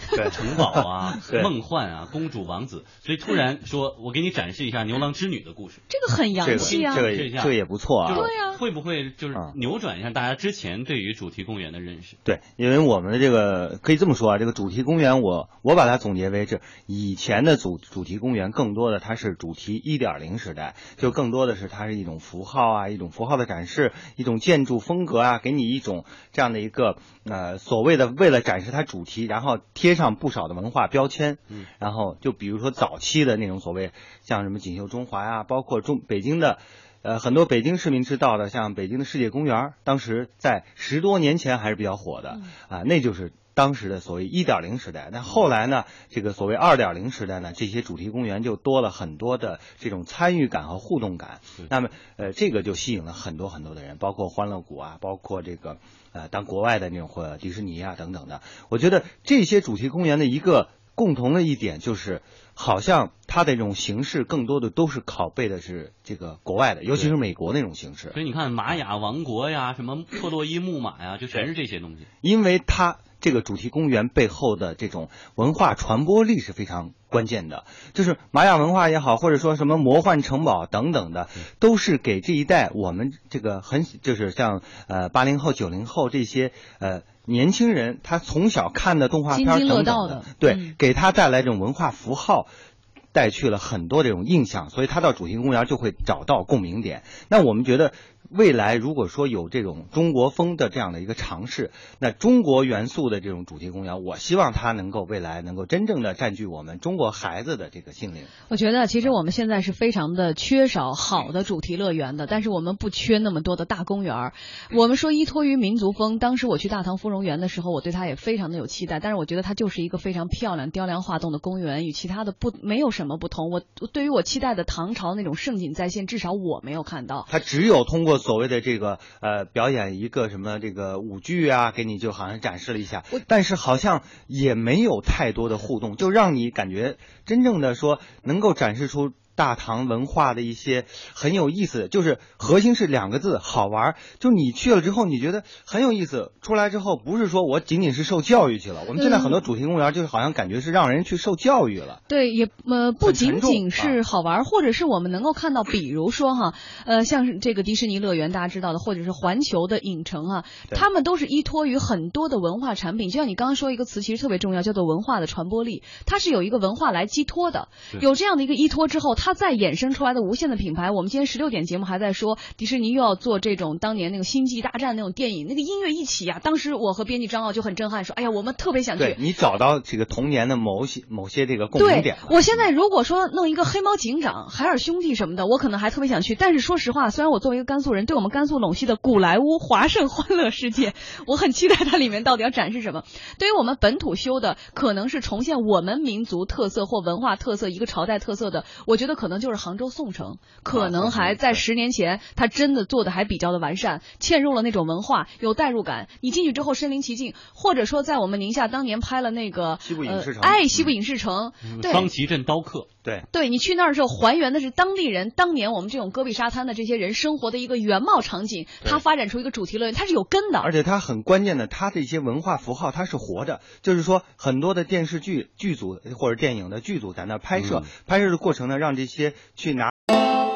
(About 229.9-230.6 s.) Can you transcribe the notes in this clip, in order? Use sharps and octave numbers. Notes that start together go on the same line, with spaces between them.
A3 C4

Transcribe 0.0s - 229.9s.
对，城堡啊， 梦幻啊，公主王子，所以突然说我给你展示一下牛郎织女的故事，这个很洋气啊，这个这个也不错啊，对呀，会不会就是扭转一下大家之前对于主题公园的认识？对，因为我们的这个可以这么说啊，这个主题公园我我把它总结为这以前的主主题公园更多的它是主题一点零时代，就更多的是它是一种符号啊，一种。符号的展示，一种建筑风格啊，给你一种这样的一个呃所谓的为了展示它主题，然后贴上不少的文化标签。嗯，然后就比如说早期的那种所谓像什么锦绣中华呀，包括中北京的，呃很多北京市民知道的，像北京的世界公园，当时在十多年前还是比较火的啊，那就是。当时的所谓一点零时代，那后来呢？这个所谓二点零时代呢？这些主题公园就多了很多的这种参与感和互动感。那么，呃，这个就吸引了很多很多的人，包括欢乐谷啊，包括这个呃，当国外的那种或迪士尼啊等等的。我觉得这些主题公园的一个共同的一点就是，好像它的这种形式更多的都是拷贝的是这个国外的，尤其是美国那种形式。所以你看，玛雅王国呀，什么特洛伊木马呀，就全是这些东西，因为它。这个主题公园背后的这种文化传播力是非常关键的。就是玛雅文化也好，或者说什么魔幻城堡等等的，都是给这一代我们这个很就是像呃八零后、九零后这些呃年轻人，他从小看的动画片等等的，对，给他带来这种文化符号。带去了很多这种印象，所以他到主题公园就会找到共鸣点。那我们觉得。未来如果说有这种中国风的这样的一个尝试，那中国元素的这种主题公园，我希望它能够未来能够真正的占据我们中国孩子的这个心灵。我觉得其实我们现在是非常的缺少好的主题乐园的，但是我们不缺那么多的大公园。我们说依托于民族风，当时我去大唐芙蓉园的时候，我对它也非常的有期待。但是我觉得它就是一个非常漂亮、雕梁画栋的公园，与其他的不没有什么不同。我对于我期待的唐朝那种盛景再现，至少我没有看到。它只有通过。所谓的这个呃表演一个什么这个舞剧啊，给你就好像展示了一下，但是好像也没有太多的互动，就让你感觉真正的说能够展示出。大唐文化的一些很有意思，就是核心是两个字好玩。就你去了之后，你觉得很有意思。出来之后，不是说我仅仅是受教育去了。我们现在很多主题公园，就是好像感觉是让人去受教育了。对，也呃不仅仅是好玩，或者是我们能够看到，比如说哈，呃，像是这个迪士尼乐园，大家知道的，或者是环球的影城啊，他们都是依托于很多的文化产品。就像你刚刚说一个词，其实特别重要，叫做文化的传播力。它是有一个文化来寄托的，有这样的一个依托之后，它。它再衍生出来的无限的品牌，我们今天十六点节目还在说，迪士尼又要做这种当年那个星际大战那种电影，那个音乐一起呀，当时我和编辑张傲就很震撼，说，哎呀，我们特别想去。你找到这个童年的某些某些这个共鸣点。我现在如果说弄一个黑猫警长、海尔兄弟什么的，我可能还特别想去。但是说实话，虽然我作为一个甘肃人，对我们甘肃陇西的古莱坞华盛欢乐世界，我很期待它里面到底要展示什么。对于我们本土修的，可能是重现我们民族特色或文化特色一个朝代特色的，我觉得可能就是杭州。宋城可能还在十年前，他真的做的还比较的完善，嵌入了那种文化，有代入感。你进去之后身临其境，或者说在我们宁夏当年拍了那个西部影视城，哎，西部影视城，对，双旗镇刀客，对，对你去那儿的时候，还原的是当地人当年我们这种戈壁沙滩的这些人生活的一个原貌场景。它发展出一个主题乐园，它是有根的，而且它很关键的，它的一些文化符号它是活着，就是说很多的电视剧剧组或者电影的剧组在那拍摄，拍摄的过程呢，让这些去拿。